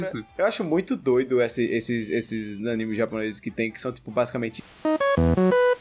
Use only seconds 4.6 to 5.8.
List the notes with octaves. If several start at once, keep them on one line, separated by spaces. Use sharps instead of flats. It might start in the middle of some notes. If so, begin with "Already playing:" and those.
D#4
C#5
E2
F#3
B4